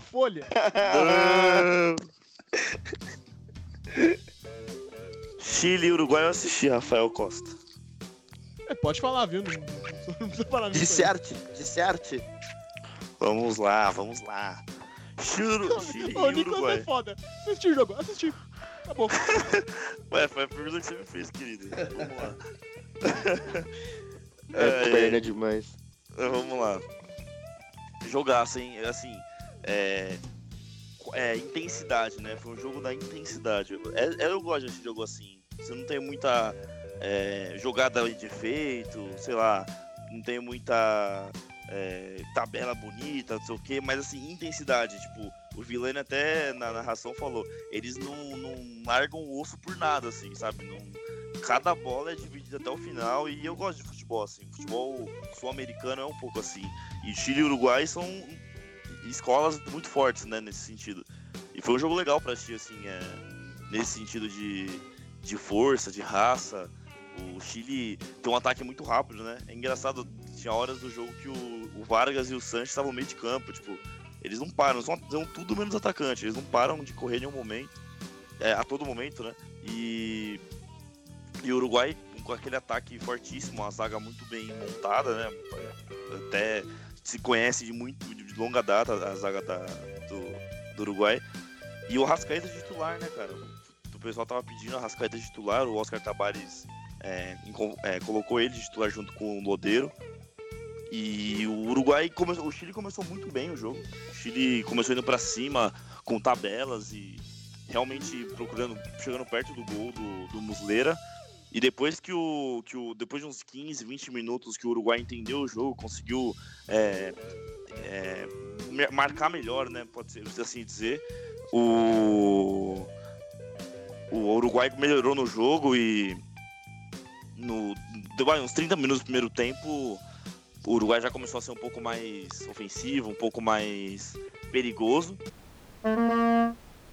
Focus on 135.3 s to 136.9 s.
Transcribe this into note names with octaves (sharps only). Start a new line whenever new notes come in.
A3
A#3
A#3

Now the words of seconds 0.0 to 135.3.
folha? Chile e Uruguai eu assisti, Rafael Costa. É, pode falar, viu? Não, não precisa. Disserte, disserte. Vamos lá, vamos lá. Chile, Chile Ô, e Nicolas Uruguai. é foda. Assisti o jogo, assisti. Tá bom. Ué, foi a pergunta que você me fez, querido. Vamos lá. É, É, perna demais. É, Vamos lá. Jogaço, hein? Assim, é, é. Intensidade, né? Foi um jogo da intensidade. É, é- eu gosto desse jogo assim. Você não tem muita é, jogada de efeito, sei lá. Não tem muita é, tabela bonita, não sei o quê, mas assim, intensidade. Tipo, o Vilani até na narração falou: eles não, não largam o osso por nada, assim, sabe? Não, cada bola é dividida até o final e eu gosto de futebol assim. Futebol sul-americano é um pouco assim. E Chile e Uruguai são escolas muito fortes, né, nesse sentido. E foi um jogo legal pra assistir assim, é, nesse sentido de, de força, de raça. O Chile tem um ataque muito rápido, né? É engraçado, tinha horas do jogo que o, o Vargas e o Sanches estavam meio de campo, tipo, eles não param, são, são tudo menos atacante, eles não param de correr em nenhum momento, é, a todo momento, né? E e o Uruguai com aquele ataque fortíssimo, uma zaga muito bem montada, né? Até se conhece de muito de longa data a zaga da, do, do Uruguai. E o Rascaeta titular, né, cara? O pessoal tava pedindo a Rascaeta titular, o Oscar Tabares é, é, colocou ele titular junto com o Lodeiro. E o Uruguai começou, o Chile começou muito bem o jogo. O Chile começou indo pra cima com tabelas e realmente procurando, chegando perto do gol do, do Muslera. E depois que o, que o. Depois de uns 15, 20 minutos que o Uruguai entendeu o jogo, conseguiu é, é, marcar melhor, né? Pode ser assim dizer. O. O Uruguai melhorou no jogo e. No, deu uns 30 minutos do primeiro tempo, o Uruguai já começou a ser um pouco mais ofensivo, um pouco mais perigoso.